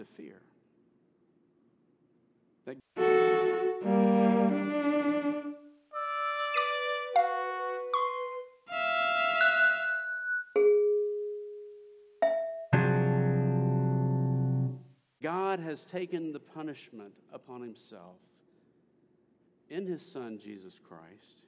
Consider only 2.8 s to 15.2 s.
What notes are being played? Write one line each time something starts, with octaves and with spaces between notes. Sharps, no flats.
F#4 A4
G3 A#3
D4
D5 E6
B4 D6 B6 D#7
F#4 F5
B4
C6 C#6
E5 F5
F#6
G#4
E5
C3 F3 F#3 D4 F#4 G#4